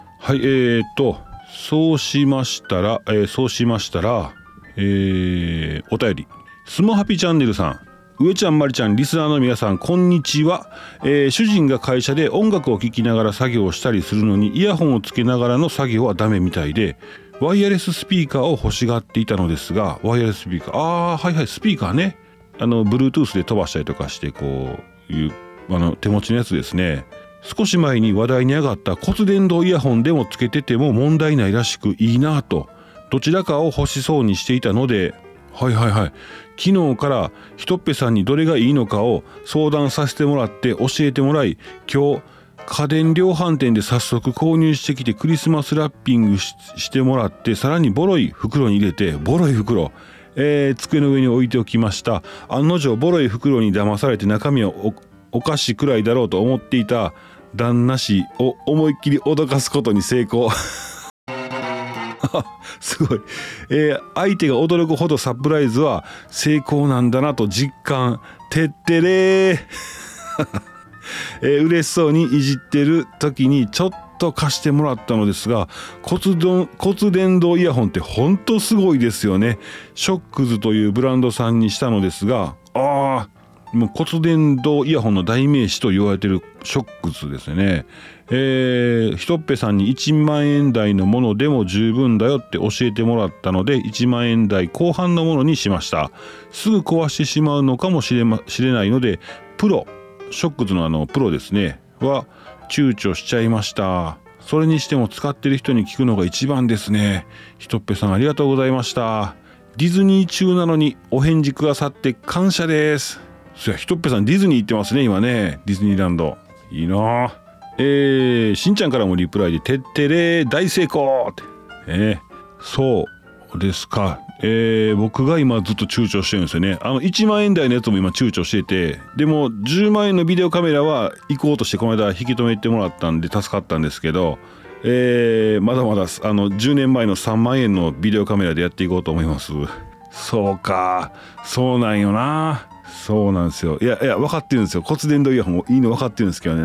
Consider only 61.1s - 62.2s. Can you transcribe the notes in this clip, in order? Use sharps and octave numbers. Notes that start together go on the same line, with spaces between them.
B2
B2
A#2
A2